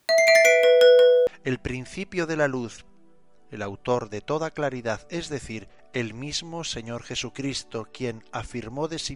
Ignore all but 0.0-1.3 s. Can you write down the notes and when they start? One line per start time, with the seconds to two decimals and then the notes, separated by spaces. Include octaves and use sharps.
0.09 E5
0.18 C7
0.27 E5 D7
0.35 A6 C7
0.45 B4 B6 D7
0.63 B4
0.81 B4
0.99 B4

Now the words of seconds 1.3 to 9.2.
el principio de la luz, el autor de toda claridad, es decir, el mismo Señor Jesucristo, quien afirmó de sí